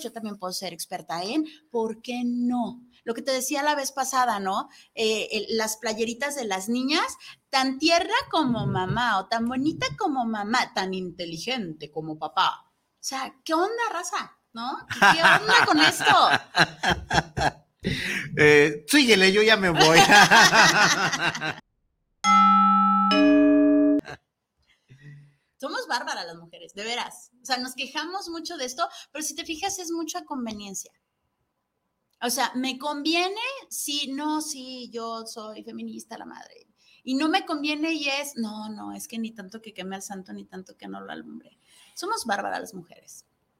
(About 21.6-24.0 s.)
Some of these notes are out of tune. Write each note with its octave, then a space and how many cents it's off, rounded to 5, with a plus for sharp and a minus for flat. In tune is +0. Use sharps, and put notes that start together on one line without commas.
G3 +10 G#5 +0 E6 +0
D4 -15 G#4 +20 D#5 +0